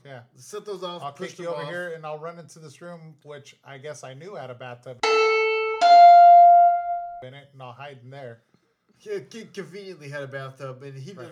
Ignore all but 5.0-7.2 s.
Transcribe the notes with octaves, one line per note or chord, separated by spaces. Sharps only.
A4
F5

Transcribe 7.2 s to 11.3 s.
in it, and I'll hide in there. Yeah, Kid conveniently had a bathtub, and he Right.